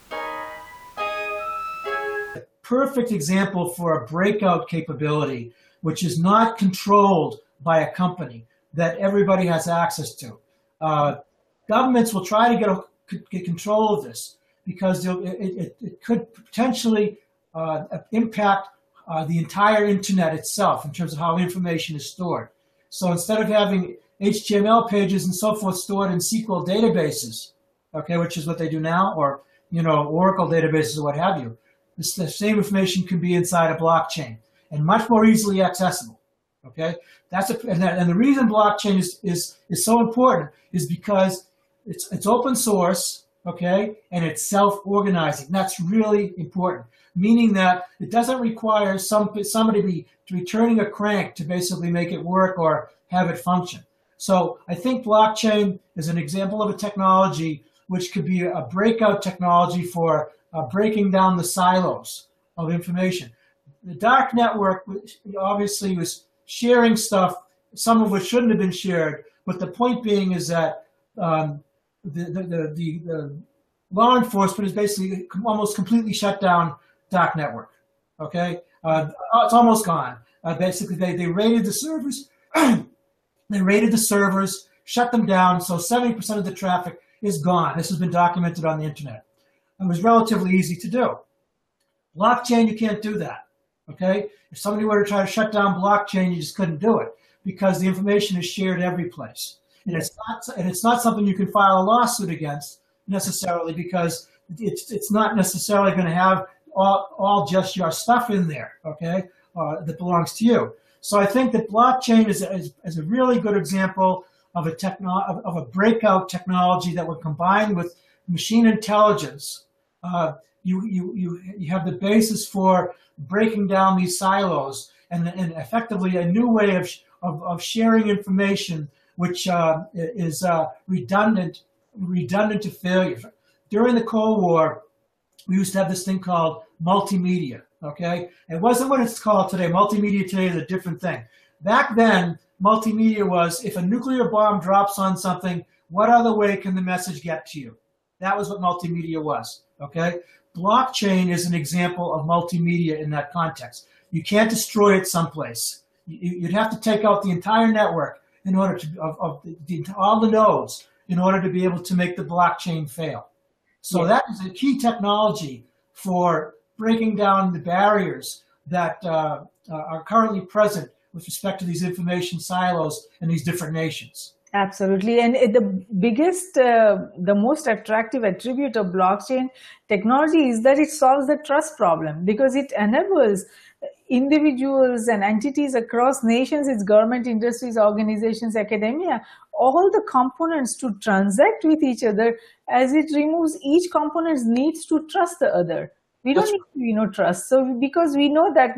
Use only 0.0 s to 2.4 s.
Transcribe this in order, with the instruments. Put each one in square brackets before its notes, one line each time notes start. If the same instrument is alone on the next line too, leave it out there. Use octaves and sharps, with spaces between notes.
[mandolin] D#4 A#4 C#5 G#5 [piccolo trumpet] B5
[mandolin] D#4 G#4 D#5 G#5 [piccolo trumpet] D#6
[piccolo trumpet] E6
[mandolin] E4 G#4 C#5 G#5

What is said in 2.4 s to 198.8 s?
a perfect example for a breakout capability, which is not controlled by a company that everybody has access to. Uh, governments will try to get, a, get control of this because it, it, it could potentially uh, impact uh, the entire internet itself in terms of how information is stored. So instead of having HTML pages and so forth stored in SQL databases, okay, which is what they do now, or you know, Oracle databases or what have you. The same information can be inside a blockchain and much more easily accessible. Okay, that's a, and, that, and the reason blockchain is, is is so important is because it's it's open source, okay, and it's self-organizing. That's really important, meaning that it doesn't require some somebody to be, to be turning a crank to basically make it work or have it function. So I think blockchain is an example of a technology which could be a breakout technology for uh, breaking down the silos of information. The dark network obviously was sharing stuff, some of which shouldn't have been shared, but the point being is that um, the, the, the, the, law enforcement is basically almost completely shut down dark network. Okay, uh, it's almost gone. Uh, basically, they, they raided the servers. they raided the servers, shut them down, so 70% of the traffic is gone. This has been documented on the internet. It was relatively easy to do. Blockchain, you can't do that. Okay? If somebody were to try to shut down blockchain, you just couldn't do it because the information is shared every place. And it's not, and it's not something you can file a lawsuit against necessarily because it's, it's not necessarily going to have all, all just your stuff in there. Okay? uh, that belongs to you. So I think that blockchain is, is, is a really good example of a techno- of, of, a breakout technology that would combine with machine intelligence. Uh, you, you, you, you have the basis for breaking down these silos and, and effectively a new way of, of, of sharing information which uh, is uh, redundant redundant to failure. During the Cold War, we used to have this thing called multimedia. Okay, it wasn't what it's called today. Multimedia today is a different thing. Back then, multimedia was if a nuclear bomb drops on something, what other way can the message get to you? That was what multimedia was. Okay, blockchain is an example of multimedia in that context. You can't destroy it someplace. You'd have to take out the entire network in order to of, of the, all the nodes in order to be able to make the blockchain fail. So that is a key technology for breaking down the barriers that uh, uh, are currently present with respect to these information silos in these different nations. Absolutely. And the biggest, uh, the most attractive attribute of blockchain technology is that it solves the trust problem because it enables individuals and entities across nations, its government, industries, organizations, academia, all the components to transact with each other as it removes each component's needs to trust the other. We don't need to, you know, trust. So because we know that